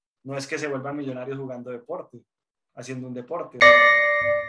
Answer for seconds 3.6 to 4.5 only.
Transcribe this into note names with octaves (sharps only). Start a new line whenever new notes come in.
D5 A#6 C7 C#7